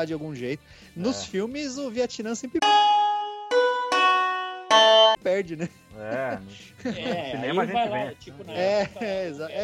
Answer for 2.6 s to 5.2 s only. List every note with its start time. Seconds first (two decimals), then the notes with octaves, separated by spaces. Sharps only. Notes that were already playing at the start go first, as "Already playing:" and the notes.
2.62 G#4
3.51 B4
3.92 F#4
4.71 A3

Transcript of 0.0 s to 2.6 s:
de algum jeito. Nos É. filmes o Vietnã sempre